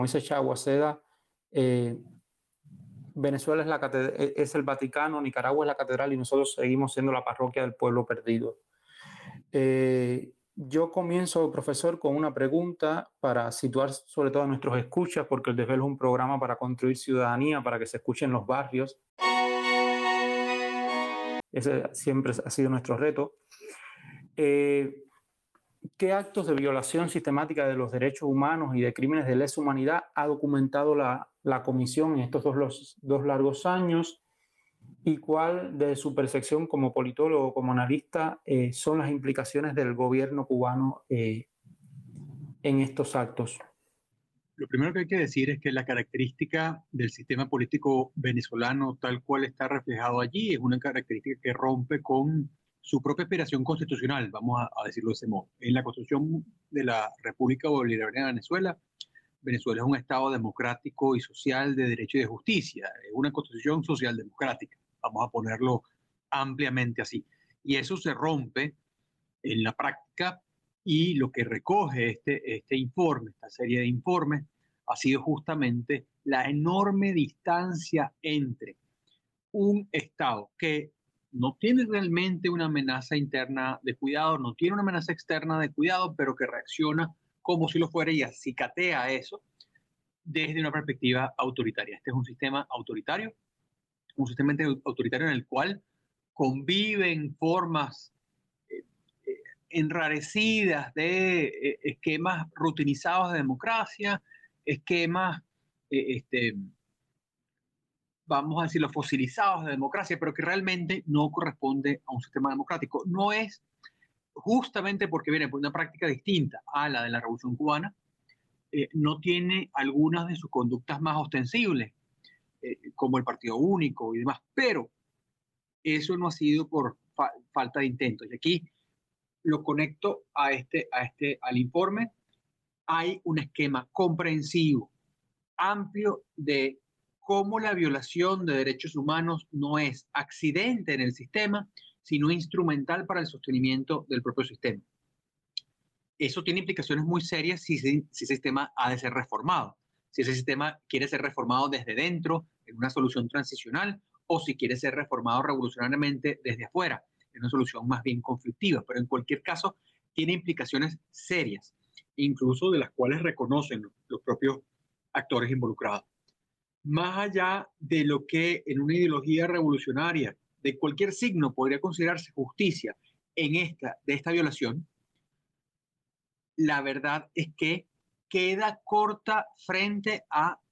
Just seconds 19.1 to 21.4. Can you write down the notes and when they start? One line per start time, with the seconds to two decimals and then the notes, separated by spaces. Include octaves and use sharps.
19.21 B3 F#4 A#5 C#6
19.63 A#5 C#6
20.04 A#5 C#6
20.46 B5 D#6
20.88 B3 D#4 G#4 A#5 C#6